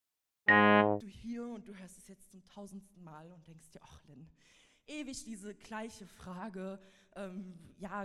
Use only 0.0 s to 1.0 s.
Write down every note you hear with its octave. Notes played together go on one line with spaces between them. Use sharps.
G#2 G#3 A#6